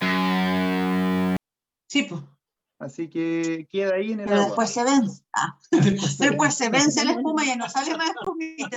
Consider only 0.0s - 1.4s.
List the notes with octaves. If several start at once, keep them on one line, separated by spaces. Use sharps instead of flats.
F#2